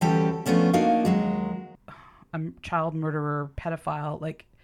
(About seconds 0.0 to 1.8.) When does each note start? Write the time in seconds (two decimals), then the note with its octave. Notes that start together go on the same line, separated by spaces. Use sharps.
0.01 D2 E3 G3 C#4 G4 A4
0.46 F3 A3 B3 C#4 D4
0.73 A#3 D4 D#4 F#4 F5
1.05 D#2 F#3 G#3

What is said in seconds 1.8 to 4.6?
a child murderer, pedophile. Like